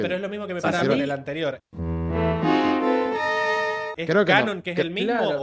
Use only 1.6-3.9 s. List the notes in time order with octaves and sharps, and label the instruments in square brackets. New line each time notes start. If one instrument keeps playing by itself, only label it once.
[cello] E2
[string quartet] E3 A3
[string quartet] C4 F#4 G#4 [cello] D#4 F4
[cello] C4 F4 [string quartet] A4 B4
[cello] A4 D#5 [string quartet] A#5